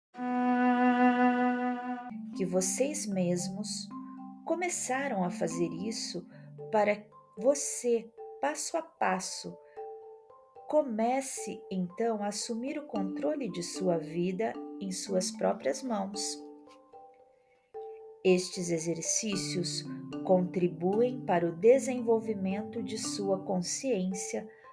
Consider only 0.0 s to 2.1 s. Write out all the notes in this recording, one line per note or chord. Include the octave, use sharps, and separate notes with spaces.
B3